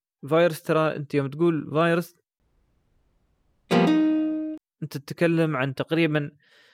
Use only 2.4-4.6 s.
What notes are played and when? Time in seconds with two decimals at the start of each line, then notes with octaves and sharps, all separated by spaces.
3.71 F3 G3 A#3 B3
3.87 D#4